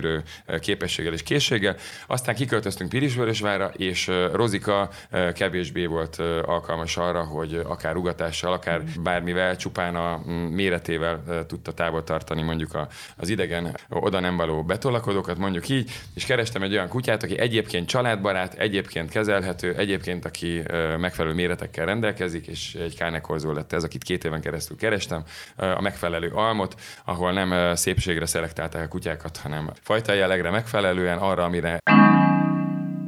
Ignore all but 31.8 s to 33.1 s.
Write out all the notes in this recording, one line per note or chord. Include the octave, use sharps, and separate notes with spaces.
D#3 F#3 G#3 B3 C#4 D#4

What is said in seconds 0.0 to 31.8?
tűrő képességgel és készséggel. Aztán kiköltöztünk Pirisvörösvára, és Rozika kevésbé volt alkalmas arra, hogy akár rugatással, akár bármivel, csupán a méretével tudta távol tartani mondjuk az idegen, oda nem való betolakodókat, mondjuk így, és kerestem egy olyan kutyát, aki egyébként családbarát, egyébként kezelhető, egyébként aki megfelelő méretekkel rendelkezik, és egy kánekorzó lett ez, akit két éven keresztül kerestem, a megfelelő almot, ahol nem szépségre szelektálták a kutyákat, hanem fajta jellegre megfelelően, arra, amire